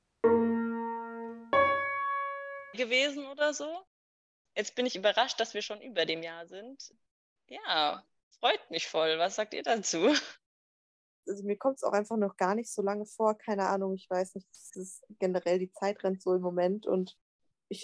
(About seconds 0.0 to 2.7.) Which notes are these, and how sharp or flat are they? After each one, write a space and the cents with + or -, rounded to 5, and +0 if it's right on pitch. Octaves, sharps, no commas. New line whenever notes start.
A#3 -20
C#5 +10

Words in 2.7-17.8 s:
gewesen oder so. Jetzt bin ich überrascht, dass wir schon über dem Jahr sind. Ja, freut mich voll. Was sagt ihr dazu? Also mir kommt es auch einfach noch gar nicht so lange vor. Keine Ahnung, ich weiß nicht, das ist generell die Zeit rennt so im Moment und ich